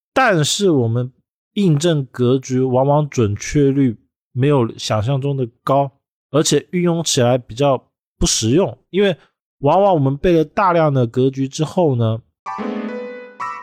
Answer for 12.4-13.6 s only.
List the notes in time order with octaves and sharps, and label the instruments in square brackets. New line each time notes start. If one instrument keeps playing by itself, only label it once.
[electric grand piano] G5 A5 B5 C#6 D6
G#3 A3 B3 C4 D4
B4
B5 C#6 D6 E6 A#6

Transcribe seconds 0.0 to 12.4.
但是我们。印证格局往往准确率没有想象中的高，而且运用起来比较不实用。因为往往我们背了大量的格局之后呢，